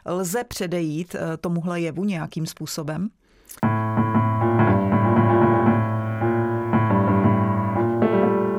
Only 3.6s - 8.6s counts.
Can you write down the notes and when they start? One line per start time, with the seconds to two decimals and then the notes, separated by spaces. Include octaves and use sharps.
3.63 A2
3.97 A2
4.15 A2
4.41 A#2
4.59 A2
4.67 G2
4.92 A2
5.05 A#2
5.17 A2
5.29 A#2
5.42 A2
5.54 A#2
5.66 A2
6.21 A#2
6.73 A2
6.90 G2
7.07 G2
7.24 A2
7.76 A#2
8.02 A3
8.13 G3
8.23 A3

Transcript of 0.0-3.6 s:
Lze předejít eh, tomuhle jevu nějakým způsobem?